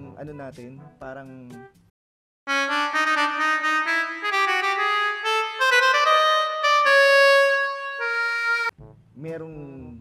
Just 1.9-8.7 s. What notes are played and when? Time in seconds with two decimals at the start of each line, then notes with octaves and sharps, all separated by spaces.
2.48 C#4
2.70 D4
2.94 D#4
3.06 D#4
3.17 D4
3.40 D#4
3.63 D#4
3.86 E4
4.23 G#4
4.32 G4
4.47 F#4
4.63 G4
4.78 G#4
5.25 A4
5.60 C5
5.71 B4
5.82 C5
5.94 D5
6.06 D#5
6.64 D5
6.86 C#5
8.01 A#4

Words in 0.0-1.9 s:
ano natin, parang